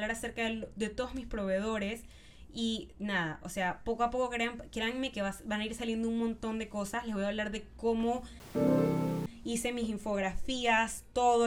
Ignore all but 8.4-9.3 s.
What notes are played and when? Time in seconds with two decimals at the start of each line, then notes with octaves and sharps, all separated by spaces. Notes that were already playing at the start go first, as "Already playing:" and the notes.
8.55 C3 E3 G3 D4 A4
8.66 C5
8.78 A4